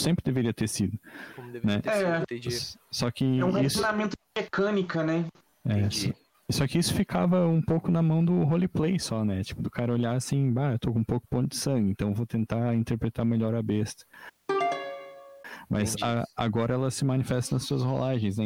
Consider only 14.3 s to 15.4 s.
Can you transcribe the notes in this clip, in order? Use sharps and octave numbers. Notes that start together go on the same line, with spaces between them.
G4
F5
C#5